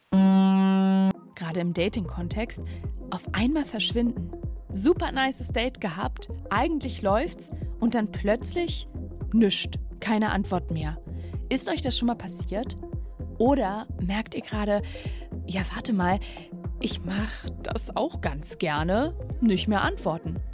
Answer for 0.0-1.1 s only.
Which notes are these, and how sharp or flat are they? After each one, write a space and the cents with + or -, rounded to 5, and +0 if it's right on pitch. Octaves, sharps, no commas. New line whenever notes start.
G3 -40